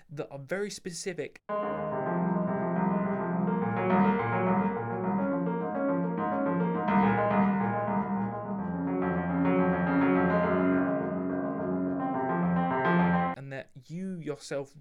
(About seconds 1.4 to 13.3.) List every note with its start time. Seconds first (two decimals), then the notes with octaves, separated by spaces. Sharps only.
1.49 G#3
1.63 D#2
1.78 G#3
1.92 C3
2.06 F3
2.20 C2
2.34 G#3
2.47 C3
2.62 F3
2.76 C2
2.91 G#3
3.05 C3
3.19 F3
3.33 C2
3.47 A#3
3.62 A#2
3.76 F#3
3.90 C2
4.04 A#3
4.19 A#2
4.32 F#3
4.46 C2
4.61 A#3
4.76 A#2
4.90 F#3
5.04 C2
5.18 C#4
5.32 F3
5.46 A#3
5.60 G#2
5.75 C#4
5.88 F3
6.04 A#3
6.17 G#2
6.32 C#4
6.46 F3
6.60 A#3
6.74 G#2
6.88 C2
7.03 A#2
7.17 G#3
7.30 C2
7.45 C2
7.60 A#2
7.73 G#3
7.87 C2
8.02 C2
8.16 A#2
8.31 G#3
8.45 C2
8.58 F2
8.73 C#3
8.87 F#3
9.02 F2
9.16 F2
9.29 C#3
9.45 F#3
9.59 F2
9.73 F2
9.87 C#3
10.01 F#3
10.15 F2
10.30 G#3
10.43 F#2
10.57 C#3
10.72 G#1
10.86 G#3
11.00 F#2
11.14 C#3
11.29 G#1
11.43 G#3
11.58 F#2
11.71 C#3
11.86 G#1
12.00 C4
12.14 C3
12.29 F3
12.42 F2
12.56 C4
12.70 C3
12.85 F3
12.99 F2
13.13 C4